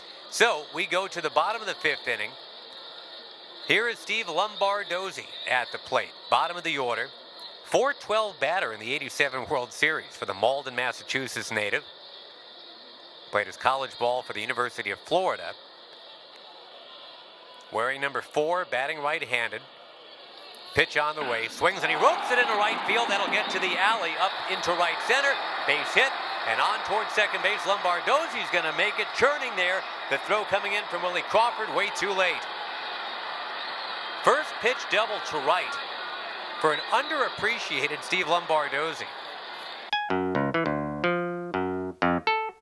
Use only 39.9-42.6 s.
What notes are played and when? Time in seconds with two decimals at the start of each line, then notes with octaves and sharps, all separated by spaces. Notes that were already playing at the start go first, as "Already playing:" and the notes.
39.93 G#5
40.10 F#2
40.35 C#2
40.54 E3
40.66 D2
41.04 F3
41.54 F#2
42.02 F2
42.27 A4